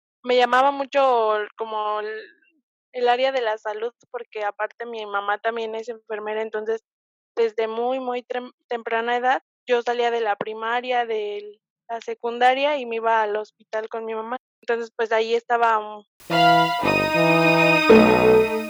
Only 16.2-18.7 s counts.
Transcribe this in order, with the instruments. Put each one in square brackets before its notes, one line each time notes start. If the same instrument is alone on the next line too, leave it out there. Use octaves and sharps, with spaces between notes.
[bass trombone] E3 [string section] F5 B5
[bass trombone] G1 [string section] D#4 D#6
[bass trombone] E3
[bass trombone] B1 [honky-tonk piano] A3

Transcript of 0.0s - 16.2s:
me llamaba mucho como el área de la salud porque aparte mi mamá también es enfermera, entonces desde muy, muy temprana edad yo salía de la primaria, de la secundaria y me iba al hospital con mi mamá. Entonces pues ahí estaba